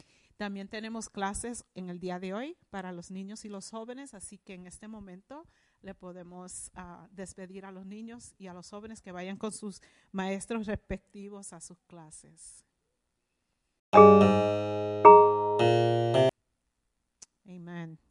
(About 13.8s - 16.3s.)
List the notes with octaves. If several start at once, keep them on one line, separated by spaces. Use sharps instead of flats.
G2 G#4 D#5 G#5
G#2
G#4 D#5 A#5
A#2
C3